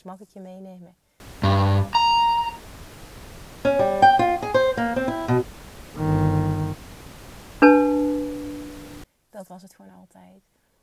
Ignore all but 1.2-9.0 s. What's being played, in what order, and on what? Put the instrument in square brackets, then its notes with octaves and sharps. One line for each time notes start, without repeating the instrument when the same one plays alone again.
[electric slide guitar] G2
A#5
[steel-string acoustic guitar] C#4
G3
G5
F4
G#4
C5
A#3
C4
E4
B2
[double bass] G1 D#3
[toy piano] D4 B4 A5